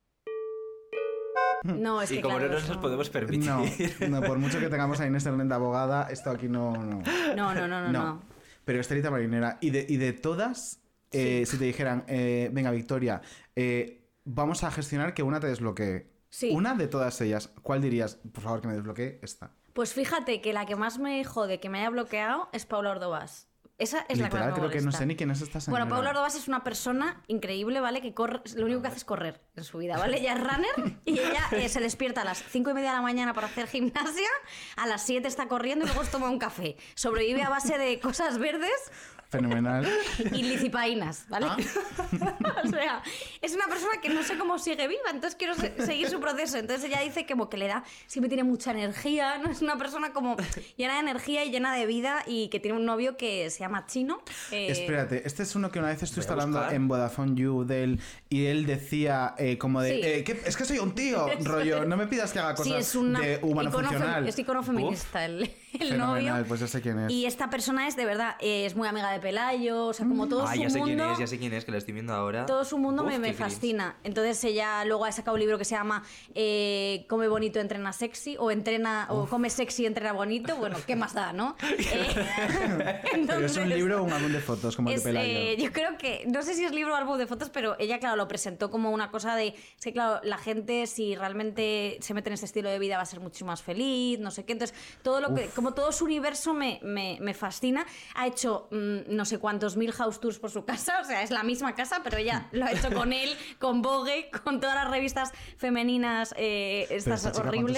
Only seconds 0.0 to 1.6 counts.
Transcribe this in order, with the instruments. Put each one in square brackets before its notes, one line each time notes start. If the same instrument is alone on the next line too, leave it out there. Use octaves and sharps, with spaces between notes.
[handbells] A4
A4 A#4 C#5
[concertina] C5 F#5